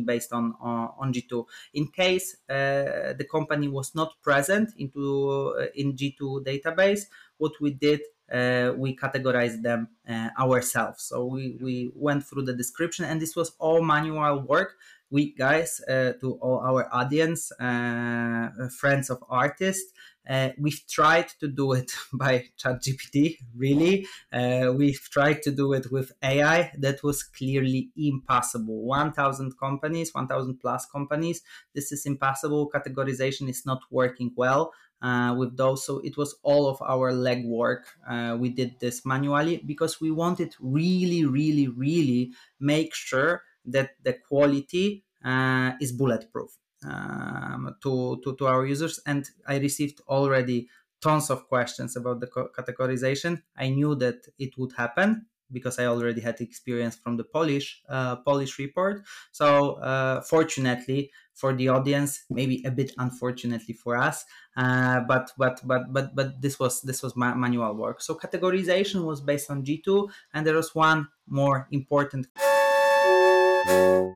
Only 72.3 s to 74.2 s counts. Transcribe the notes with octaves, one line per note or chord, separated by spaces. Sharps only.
C#5 A5
F#4
F#2 C#5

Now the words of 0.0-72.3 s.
based on on, on G2. In case the company was not present into in G2 database, what we did uh, we categorized them uh, ourselves. So we, we went through the description, and this was all manual work. We guys, uh, to all our audience, friends of artists, uh, we've tried to do it by ChatGPT, really. Uh, we've tried to do it with AI. That was clearly impossible. 1,000 companies, 1,000 plus companies. This is impossible. Categorization is not working well. Uh, with those. So it was all of our legwork. Uh, we did this manually because we wanted really, really, really make sure that the quality uh, is bulletproof um, to, to, to our users. And I received already tons of questions about the categorization. I knew that it would happen because I already had experience from the Polish uh, Polish report. So uh, fortunately for the audience, maybe a bit unfortunately for us, uh, but but but but but this was this was ma- manual work. So categorization was based on G2, and there was one more important